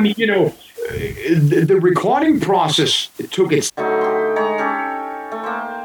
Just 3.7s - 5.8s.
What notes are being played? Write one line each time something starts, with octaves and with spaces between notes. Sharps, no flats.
D3 F#3 A3 D#4
G4 C6
G#3 C#5 A#5
C#4 G4 A4 C#5
A3
A#3 C5